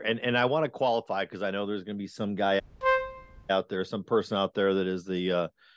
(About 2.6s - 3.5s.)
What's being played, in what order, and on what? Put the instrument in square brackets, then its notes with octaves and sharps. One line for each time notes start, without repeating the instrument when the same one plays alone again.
[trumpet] C5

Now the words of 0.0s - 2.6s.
And and I want to qualify because I know there's going to be some guy